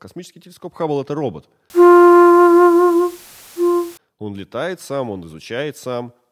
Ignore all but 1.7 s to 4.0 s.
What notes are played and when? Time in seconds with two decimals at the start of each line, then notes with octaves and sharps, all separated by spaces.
1.76 F4
3.57 F4